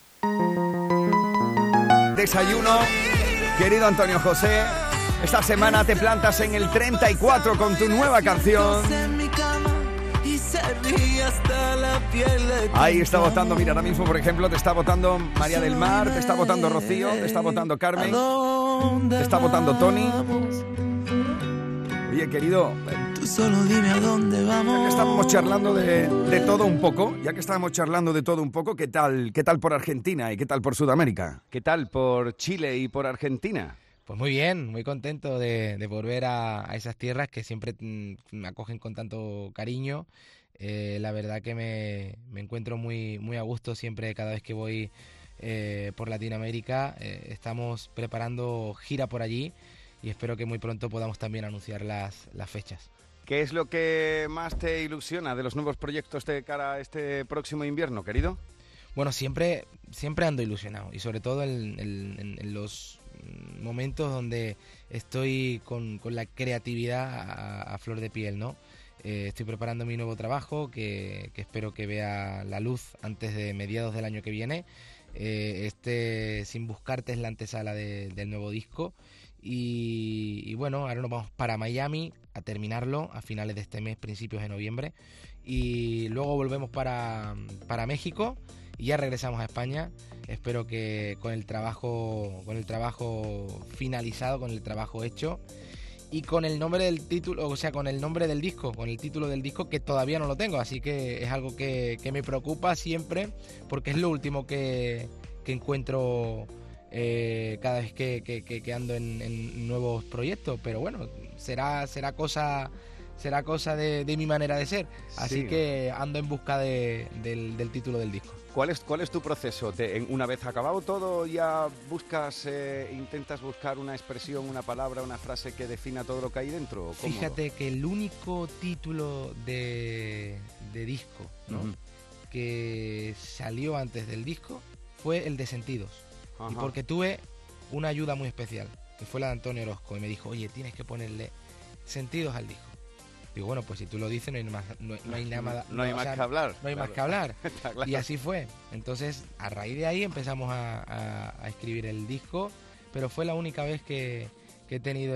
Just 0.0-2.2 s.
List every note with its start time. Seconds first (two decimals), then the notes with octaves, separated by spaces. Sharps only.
0.23 G#3 A#5
0.39 F3
0.56 F3
0.74 F3
0.90 F3 B5
1.07 G#3
1.13 B5
1.24 G#3
1.34 B5
1.40 A#2
1.57 G#3 A#5
1.73 A#2 G#5
1.90 A#2 F#5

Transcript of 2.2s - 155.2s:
desayuno. Querido Antonio José, esta semana te plantas en el 34 con tu nueva canción. Ahí está votando, mira, ahora mismo, por ejemplo, te está votando María del Mar, te está votando Rocío, te está votando Carmen, te está votando Tony. Oye, querido, Tú solo dime a dónde vamos. ya que estamos charlando de, de todo un poco, ya que estamos charlando de todo un poco, ¿qué tal, ¿qué tal por Argentina y qué tal por Sudamérica? ¿Qué tal por Chile y por Argentina? Pues muy bien, muy contento de, de volver a, a esas tierras que siempre mm, me acogen con tanto cariño. Eh, la verdad que me, me encuentro muy, muy a gusto siempre cada vez que voy eh, por Latinoamérica. Eh, estamos preparando gira por allí y espero que muy pronto podamos también anunciar las, las fechas. ¿Qué es lo que más te ilusiona de los nuevos proyectos de cara a este próximo invierno, querido? Bueno, siempre, siempre ando ilusionado y sobre todo en, en- en- los momentos donde estoy con, con la creatividad a, a flor de piel, ¿no? Eh, estoy preparando mi nuevo trabajo que, que espero que vea la luz antes de mediados del año que viene. Eh, este Sin Buscarte es la antesala de- del nuevo disco y, bueno, ahora nos vamos para Miami a terminarlo a finales de este mes, principios de noviembre y luego volvemos para, para México y ya regresamos a España. Espero que con el trabajo con el trabajo finalizado, con el trabajo hecho y con el nombre del título, o sea, con el nombre del disco, con el título del disco que todavía no lo tengo, así que es algo que, que me preocupa siempre porque es lo último que, que encuentro eh, cada vez que, que- que- que ando en, en nuevos proyectos, pero bueno, será, será cosa será cosa de, de mi manera de ser, así Sí. que ando en busca de- del, del título del disco. ¿Cuál es, cuál es tu proceso? Te- una vez acabado todo, ya buscas, eh, intentas buscar una expresión, una palabra, una frase que defina todo lo que hay dentro. Fíjate que el único título de, de disco que salió antes del disco fue el de Sentidos. Y porque tuve una ayuda muy especial, que fue la de Antonio Orozco, y me dijo, oye, tienes que ponerle sentidos al disco. Digo, bueno, pues si tú lo dices, no hay, más, no, no hay nada más- No hay más sea, que hablar, No hay más que hablar. Claro. Y así fue. Entonces, a raíz de ahí empezamos a, a- a escribir el disco, pero fue la única vez que, que he tenido